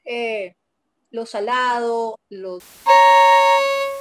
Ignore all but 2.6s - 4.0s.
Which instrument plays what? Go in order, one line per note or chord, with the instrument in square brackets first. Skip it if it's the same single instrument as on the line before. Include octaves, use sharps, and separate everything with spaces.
[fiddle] C#5 [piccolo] A#5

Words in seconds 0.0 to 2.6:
eh, lo salado, lo